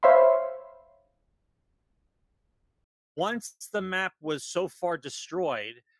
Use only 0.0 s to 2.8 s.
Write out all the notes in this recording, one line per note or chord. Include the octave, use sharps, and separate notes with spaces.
C5 C#5 E5 F5 B5 C6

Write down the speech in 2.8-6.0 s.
once the map was so far destroyed,